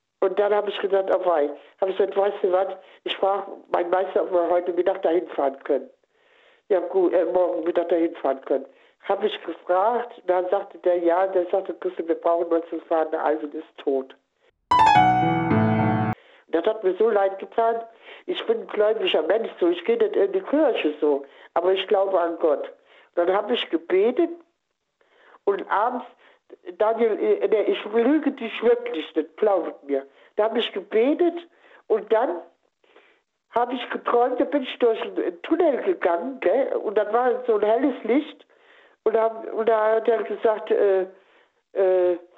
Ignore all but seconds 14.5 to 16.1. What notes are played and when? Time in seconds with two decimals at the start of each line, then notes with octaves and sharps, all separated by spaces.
14.71 B5
14.79 A5
14.86 G#5
14.95 B1 F#5
15.22 E3
15.50 A2
15.79 B1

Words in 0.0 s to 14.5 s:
Und dann habe ich gedacht, oh wei. Habe ich gesagt, weißt du was, ich frage meinen Meister, ob wir heute Mittag dahin fahren können. Ja gut, äh, morgen Mittag dahin fahren können. Habe ich gefragt, dann sagte der, ja, der sagte, Christel, wir brauchen nur zu fahren, der Alvin ist tot.